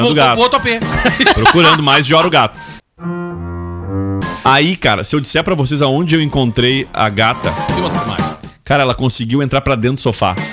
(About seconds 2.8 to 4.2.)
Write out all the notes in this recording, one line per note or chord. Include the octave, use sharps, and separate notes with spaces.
F3
F2
G2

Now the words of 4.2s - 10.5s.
Aí, cara, se eu disser pra vocês aonde eu encontrei a gata, Cima do armário. Cara, ela conseguiu entrar pra dentro do sofá.